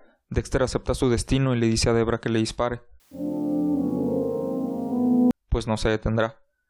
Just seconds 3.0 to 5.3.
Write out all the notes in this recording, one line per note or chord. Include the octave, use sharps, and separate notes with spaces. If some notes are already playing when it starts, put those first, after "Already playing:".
F2 C#3 F3 A3 C4 D4
F2 C#3 F#3 A3 B3 C#4
A#3 C4
F#2 D#3 G#3
A#3
G#2 E3 G#3 A3 B3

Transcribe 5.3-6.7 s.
pues no se detendrá.